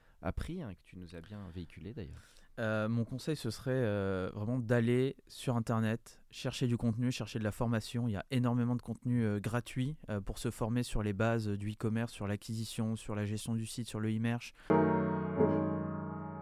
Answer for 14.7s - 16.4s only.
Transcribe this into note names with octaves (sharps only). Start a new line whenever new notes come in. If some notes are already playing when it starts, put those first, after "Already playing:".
Already playing: F#2 D#3 F#3 A3 G#4 A#4
F#2 D#3 G#3